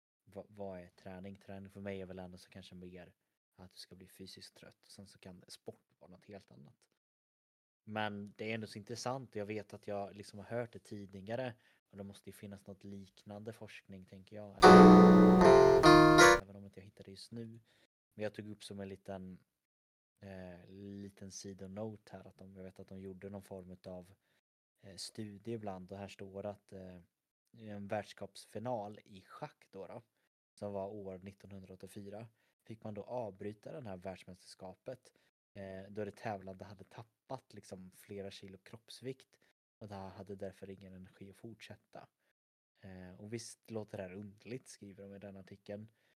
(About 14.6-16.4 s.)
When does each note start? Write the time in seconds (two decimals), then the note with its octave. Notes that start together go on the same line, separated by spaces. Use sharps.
14.62 B1 F2 G#2 F#3 B3 D6
15.41 F2 C3
15.84 D#3 F4
16.18 F4 A#4 B4 C#5 D5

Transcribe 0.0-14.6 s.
Va, vad är träning? Träning för mig är väl ändå så kanske mer att du ska bli fysiskt trött. Och sen så kan sport vara något helt annat. Men det är ändå så intressant. Jag vet att jag liksom har hört det tidigare. Och det måste ju finnas något liknande forskning tänker jag.